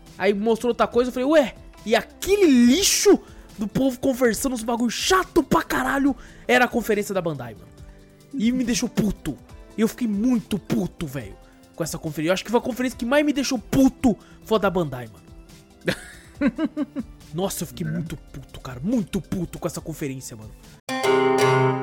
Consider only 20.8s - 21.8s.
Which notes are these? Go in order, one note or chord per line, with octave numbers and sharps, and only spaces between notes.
C4
C3 E3 G#3
C3 E3 G#3